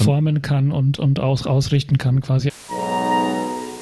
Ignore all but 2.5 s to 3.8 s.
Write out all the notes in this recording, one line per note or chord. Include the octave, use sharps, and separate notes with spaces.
B1 G#2 B3 A#5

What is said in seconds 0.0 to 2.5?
formen kann und, und aus, ausrichten kann, quasi